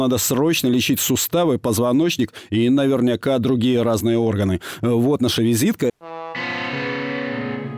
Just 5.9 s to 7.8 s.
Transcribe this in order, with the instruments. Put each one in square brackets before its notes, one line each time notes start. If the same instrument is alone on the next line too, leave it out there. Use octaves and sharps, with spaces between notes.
[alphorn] E3
[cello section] G#2 B2 [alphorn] F3 [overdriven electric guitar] B3 C#4
[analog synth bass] C#3 [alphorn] B4
[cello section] A#2 A3 G#4